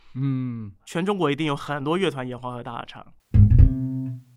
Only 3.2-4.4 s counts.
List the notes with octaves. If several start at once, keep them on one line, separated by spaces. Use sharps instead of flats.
G#2
C3
B2
C3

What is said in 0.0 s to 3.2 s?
嗯，全中国一定有很多乐团演黄河大合唱，